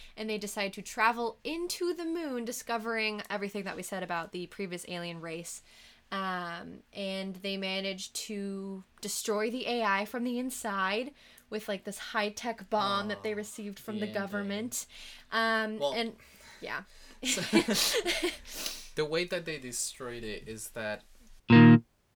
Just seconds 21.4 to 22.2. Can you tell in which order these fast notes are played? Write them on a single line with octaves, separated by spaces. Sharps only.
A#2 A#3 D#3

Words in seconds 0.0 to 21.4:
and they decide to travel into the moon, discovering everything that we said about the previous alien race. Um, and they manage to destroy the AI from the inside with like this high tech bomb that they Oh, received from the the government. Um, Well- and yeah. the way that they destroyed it is that